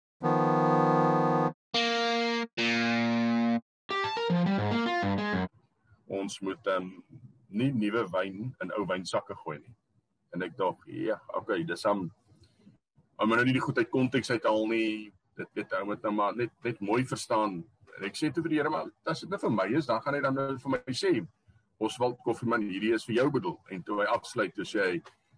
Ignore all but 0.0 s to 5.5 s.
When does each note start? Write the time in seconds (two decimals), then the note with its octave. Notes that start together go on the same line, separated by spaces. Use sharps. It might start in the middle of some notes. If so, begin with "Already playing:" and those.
0.23 D#3 F3 B3
1.74 A#3
2.58 A#2
3.91 G4
4.04 A5
4.17 A#4
4.30 F3
4.46 G3
4.58 G#2
4.71 A#3
4.86 F4
5.02 G2
5.18 G#3
5.33 F#2